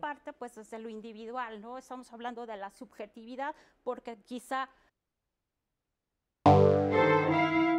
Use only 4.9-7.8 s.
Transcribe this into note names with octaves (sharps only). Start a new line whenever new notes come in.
G2 D3
D#3 A4 C5
E4 F5